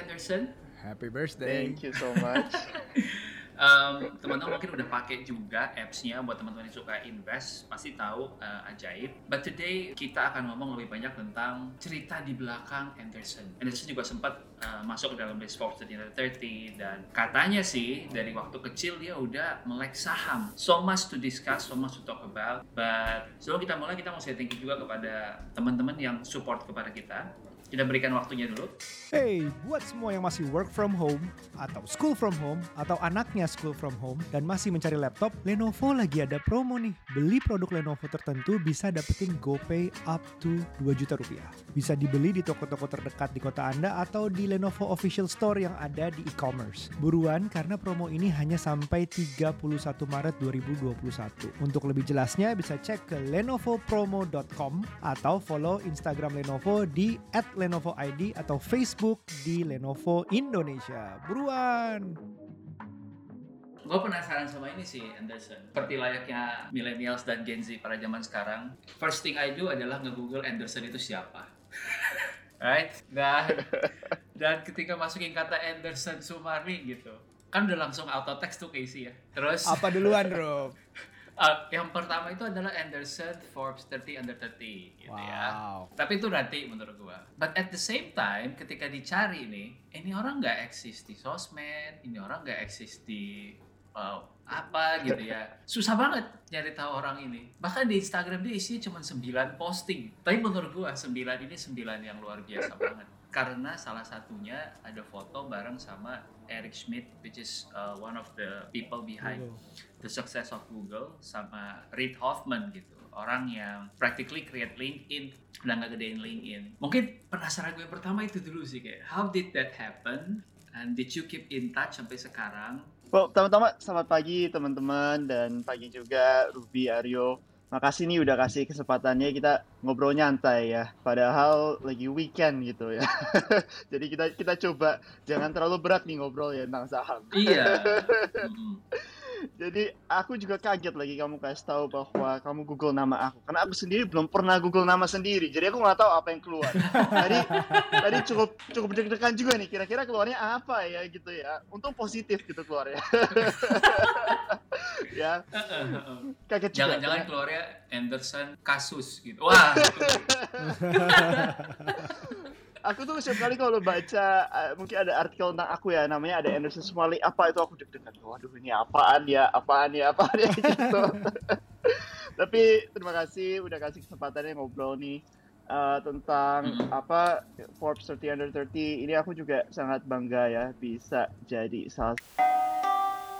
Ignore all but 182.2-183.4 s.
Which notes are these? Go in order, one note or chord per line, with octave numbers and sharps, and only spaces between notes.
D#4 F#5
G4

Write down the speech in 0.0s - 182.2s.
Anderson. Happy birthday. Thank you so much. Um, teman-teman mungkin udah pakai juga apps-nya buat teman-teman yang suka invest pasti tahu uh, ajaib. But today kita akan ngomong lebih banyak tentang cerita di belakang Anderson. Anderson juga sempat uh, masuk ke dalam list Forbes 30 dan katanya sih dari waktu kecil dia udah melek saham. So much to discuss, so much to talk about. But sebelum kita mulai kita mau say thank you juga kepada teman-teman yang support kepada kita. Kita berikan waktunya dulu. Hey, buat semua yang masih work from home atau school from home atau anaknya school from home dan masih mencari laptop, Lenovo lagi ada promo nih. Beli produk Lenovo tertentu bisa dapetin GoPay up to 2 juta rupiah. Bisa dibeli di toko-toko terdekat di kota Anda atau di Lenovo official store yang ada di e-commerce. Buruan karena promo ini hanya sampai 31 Maret 2021. Untuk lebih jelasnya bisa cek ke lenovopromo.com atau follow Instagram Lenovo di @lenovoid atau Facebook di Lenovo Indonesia. Buruan! Gue penasaran sama ini sih Anderson. Seperti layaknya millennials dan Gen Z pada zaman sekarang, first thing I do adalah nge-google Anderson itu siapa. right? Dan dan ketika masukin kata Anderson Sumarni gitu, kan udah langsung auto text tuh Casey ya. Terus Apa duluan, Rob? Uh, yang pertama itu adalah Anderson Forbes 30 under 30 gitu ya. Wow. Tapi itu nanti menurut gua. But at the same time ketika dicari nih, ini orang nggak eksis di sosmed, ini orang nggak eksis di uh, apa gitu ya. Susah banget nyari tahu orang ini. Bahkan di Instagram dia isinya cuma 9 posting. Tapi menurut gua 9 ini 9 yang luar biasa banget. Karena salah satunya ada foto bareng sama Eric Schmidt, which is uh, one of the people behind Google. the success of Google sama Reid Hoffman gitu orang yang practically create LinkedIn udah nggak gedein LinkedIn mungkin penasaran gue pertama itu dulu sih kayak how did that happen and did you keep in touch sampai sekarang Well, pertama-tama selamat pagi teman-teman dan pagi juga Ruby Aryo. Makasih nih udah kasih kesempatannya kita ngobrol nyantai ya. Padahal lagi weekend gitu ya. Jadi kita kita coba jangan terlalu berat nih ngobrol ya tentang saham. iya. Jadi aku juga kaget lagi kamu kasih tahu bahwa kamu Google nama aku. Karena aku sendiri belum pernah Google nama sendiri. Jadi aku nggak tahu apa yang keluar. tadi tadi cukup cukup deg-degan juga nih. Kira-kira keluarnya apa ya gitu ya. Untung positif gitu keluarnya. ya kaget juga. jangan-jangan keluarnya Anderson kasus gitu wah Aku tuh setiap kali kalau baca eh, mungkin ada artikel tentang aku ya namanya ada Anderson Smalley apa itu aku deg-degan. Waduh ini apaan ya? Apaan ya? Apaan ya gitu. Tapi terima kasih udah kasih kesempatannya ngobrol nih eh, tentang Mhm. apa Forbes 30 under 30. Ini aku juga sangat bangga ya bisa jadi salah